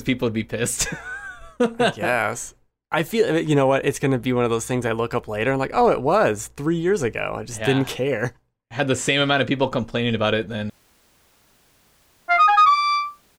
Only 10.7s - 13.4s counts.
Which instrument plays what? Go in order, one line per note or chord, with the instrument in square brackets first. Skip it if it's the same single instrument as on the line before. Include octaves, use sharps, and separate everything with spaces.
[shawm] F5
D#6
G#5
D#6
D6